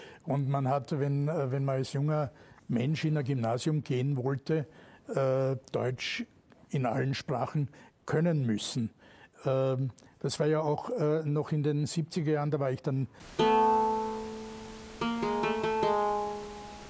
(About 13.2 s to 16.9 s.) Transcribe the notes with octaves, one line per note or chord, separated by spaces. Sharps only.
A3 B3
A#3
G#3
A3
A3
G#3